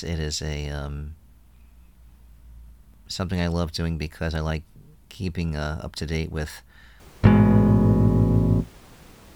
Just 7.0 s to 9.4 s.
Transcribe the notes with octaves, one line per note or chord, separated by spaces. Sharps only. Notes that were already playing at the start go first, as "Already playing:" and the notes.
A1 G#2 B2 G#3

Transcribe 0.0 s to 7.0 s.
It is a um, something I love doing because I like keeping uh, up to date with